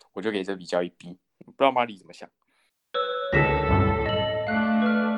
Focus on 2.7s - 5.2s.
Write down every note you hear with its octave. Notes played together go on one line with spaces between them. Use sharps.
B4 C#5 E6
C#2 D3 D#3 A4 A#6 B6 E7
C2 F#2 A2
D#5 F#7
A3 D4 F5 F#6
B4 F6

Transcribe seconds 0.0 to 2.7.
我就给这笔交易 B。不知道马里怎么想？